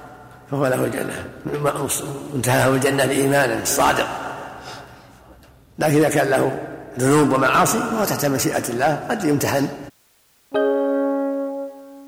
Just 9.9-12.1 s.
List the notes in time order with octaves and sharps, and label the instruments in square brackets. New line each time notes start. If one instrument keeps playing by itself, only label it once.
[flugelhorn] C#4 [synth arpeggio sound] G#4 D#5 G6